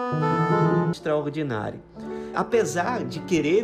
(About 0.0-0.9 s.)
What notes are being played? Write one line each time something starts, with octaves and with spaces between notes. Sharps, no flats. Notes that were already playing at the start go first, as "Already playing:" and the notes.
Already playing: B3
D#3
A4
E3
F3 G#3
E3
F3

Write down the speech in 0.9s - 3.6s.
extraordinária. Apesar de querer